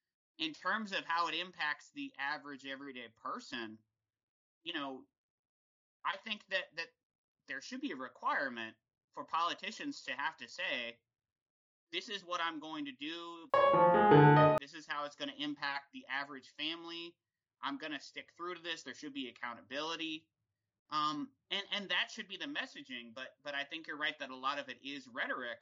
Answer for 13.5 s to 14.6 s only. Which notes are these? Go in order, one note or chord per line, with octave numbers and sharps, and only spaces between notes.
C#5
F3
G#3
D3
D#5